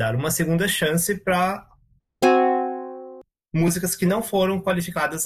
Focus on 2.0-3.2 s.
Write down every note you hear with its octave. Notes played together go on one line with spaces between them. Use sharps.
C4 F#4 G#5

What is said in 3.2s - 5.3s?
músicas que não foram qualificadas